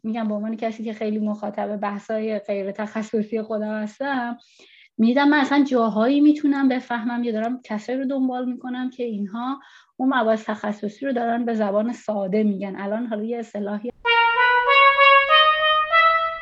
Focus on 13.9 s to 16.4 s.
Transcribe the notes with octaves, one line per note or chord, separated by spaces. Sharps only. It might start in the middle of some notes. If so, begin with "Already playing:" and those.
A#4
B4
C#5
C#5
D#5
D#5
E5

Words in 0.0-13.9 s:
میگم به عنوان کسی که خیلی مخاطب بحثای غیر تخصصی خودم هستم میدم من اصلا جاهایی می‌تونم بفهمم. یا دارم کسایی رو دنبال می‌کنم که اینها اون مباحث تخصصی رو دارن به زبان ساده میگن. الان حالا یه اصطلاحی